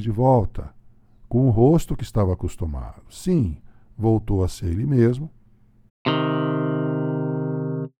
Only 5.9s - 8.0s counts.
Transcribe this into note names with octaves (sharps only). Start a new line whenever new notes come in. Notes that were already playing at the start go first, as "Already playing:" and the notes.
C3 D#3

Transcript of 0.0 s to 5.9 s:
de volta, com o rosto que estava acostumado. Sim, voltou a ser ele mesmo.